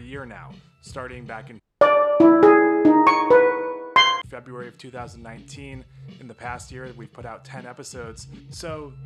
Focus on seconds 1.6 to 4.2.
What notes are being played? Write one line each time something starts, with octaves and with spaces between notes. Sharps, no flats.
D5
E4
G#4
D#4
C#6
B4
C6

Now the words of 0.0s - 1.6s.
year now, starting back in